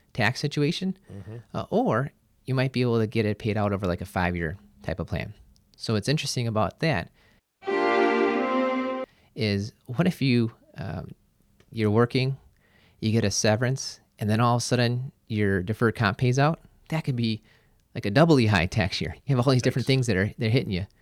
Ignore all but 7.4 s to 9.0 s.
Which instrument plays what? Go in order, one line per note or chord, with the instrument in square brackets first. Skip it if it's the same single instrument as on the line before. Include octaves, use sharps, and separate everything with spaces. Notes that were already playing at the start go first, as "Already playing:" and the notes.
[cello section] A#3 D4 F4 G4
C4